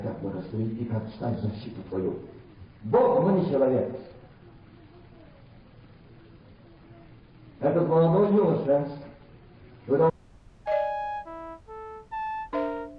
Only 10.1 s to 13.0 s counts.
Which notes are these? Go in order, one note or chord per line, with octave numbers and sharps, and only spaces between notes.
D5 D#5 G#5
E4
A4
A5
D4 A#4 C5 E5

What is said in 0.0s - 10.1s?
как благословить и как встать в защиту твою. Бог, но не человек. Этот молодой юноша, когда